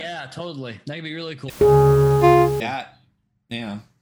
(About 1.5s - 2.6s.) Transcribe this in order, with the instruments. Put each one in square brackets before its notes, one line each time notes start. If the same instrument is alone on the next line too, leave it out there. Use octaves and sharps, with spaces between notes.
[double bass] D2 C#3 [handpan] G#4
[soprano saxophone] F4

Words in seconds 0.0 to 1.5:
Yeah, totally. That could be really cool.